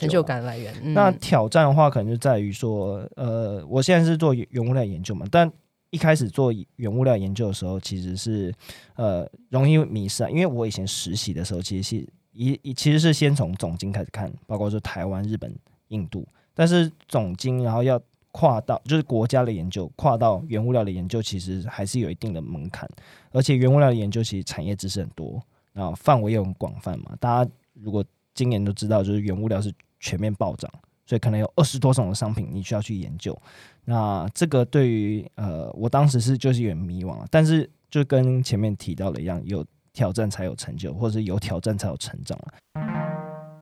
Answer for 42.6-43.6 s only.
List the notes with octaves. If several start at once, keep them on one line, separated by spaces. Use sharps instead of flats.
D#3
A3
F3
D#3